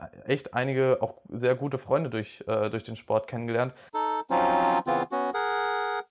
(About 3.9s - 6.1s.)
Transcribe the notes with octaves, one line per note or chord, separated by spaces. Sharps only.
D#4 A4
F3 F#3 C4 C#4 D#4 F4
C#3 E3 B3 C4 F4
B3 C#4 F#4
G#4 A#4 F#5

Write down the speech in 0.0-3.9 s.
echt einige auch sehr gute Freunde durch, äh, durch den Sport kennengelernt,